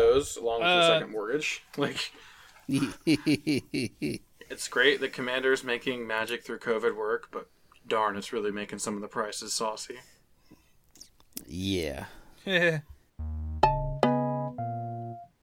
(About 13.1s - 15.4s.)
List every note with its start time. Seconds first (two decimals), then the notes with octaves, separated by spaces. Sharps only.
13.19 D#2
13.63 D1 C#3 D#5 A5
14.03 C#3 B3 D#5 G#5 B5
14.58 A#2 F5